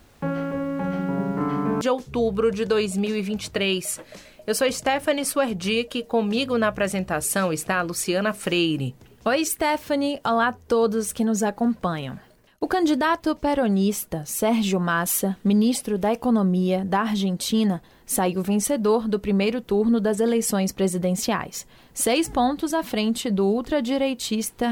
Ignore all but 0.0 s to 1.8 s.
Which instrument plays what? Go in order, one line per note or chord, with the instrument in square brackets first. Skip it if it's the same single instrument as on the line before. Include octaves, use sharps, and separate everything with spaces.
[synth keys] E3 [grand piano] C#4
[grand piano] C#4
[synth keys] F#3 [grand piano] C#4
[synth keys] F#3
[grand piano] C#3
[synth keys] G3
[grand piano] D3
[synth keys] G3
[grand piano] A3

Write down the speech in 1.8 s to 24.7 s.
de outubro de 2023. Eu sou Stephanie Suerdick e comigo na apresentação está a Luciana Freire. Oi, Stephanie. Olá a todos que nos acompanham. O candidato peronista Sérgio Massa, ministro da Economia da Argentina, saiu vencedor do primeiro turno das eleições presidenciais, seis pontos à frente do ultradireitista